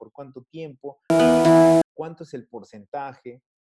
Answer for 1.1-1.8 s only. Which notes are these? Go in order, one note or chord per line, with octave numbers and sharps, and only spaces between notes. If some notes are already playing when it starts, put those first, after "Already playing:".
Already playing: E3 A#4
B3
E3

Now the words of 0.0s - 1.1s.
¿Por cuánto tiempo?